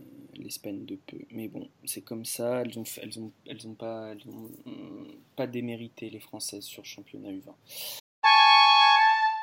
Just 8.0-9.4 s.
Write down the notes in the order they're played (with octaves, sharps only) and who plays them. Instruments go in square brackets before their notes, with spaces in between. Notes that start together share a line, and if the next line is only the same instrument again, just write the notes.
[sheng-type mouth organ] G#5 C#6 [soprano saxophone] A5